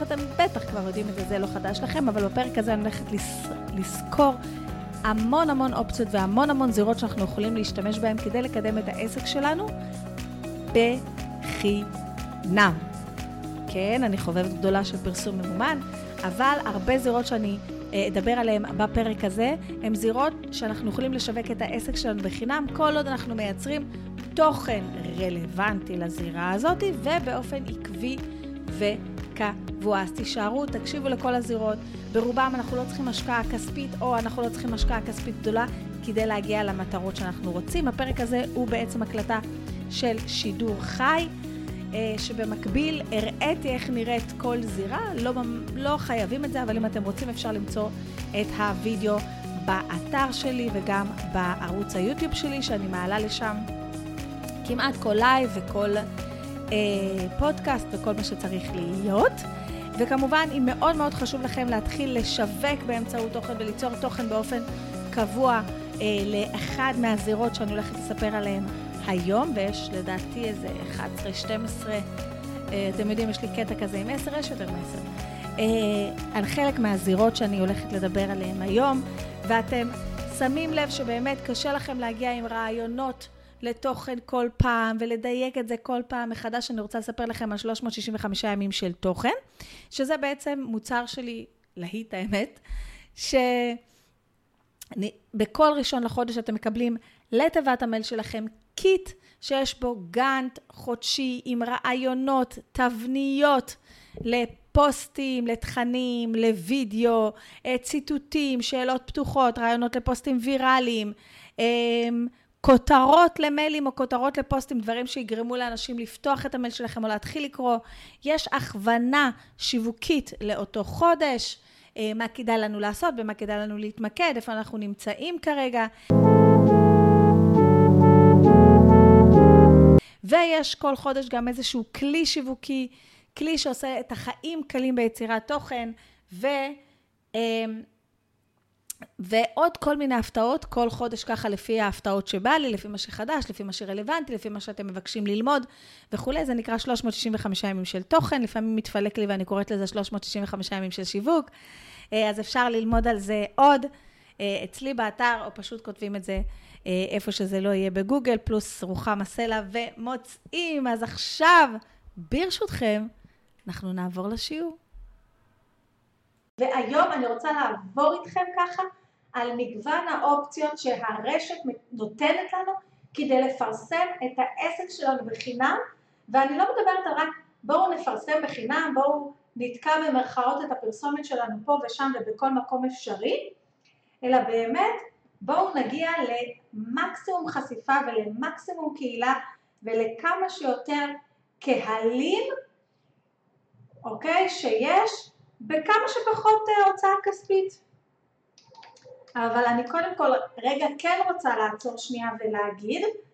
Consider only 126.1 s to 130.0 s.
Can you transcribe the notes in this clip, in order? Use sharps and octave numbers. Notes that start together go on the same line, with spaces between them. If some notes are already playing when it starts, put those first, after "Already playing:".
Already playing: A2 E3 G#3 C4
A4
G2 E3 A3 G#4
G2 D3 F#3 A4
A4
E2 B2 F#3 A3 G#4
A4
D#2 D#3 G3 C4 G#4